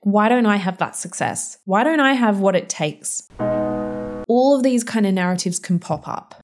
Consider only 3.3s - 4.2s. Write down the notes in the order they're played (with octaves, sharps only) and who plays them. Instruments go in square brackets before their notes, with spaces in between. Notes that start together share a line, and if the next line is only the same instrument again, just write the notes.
[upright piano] B2 G#3 B3 D#4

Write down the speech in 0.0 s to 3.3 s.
Why don't I have that success? Why don't I have what it takes?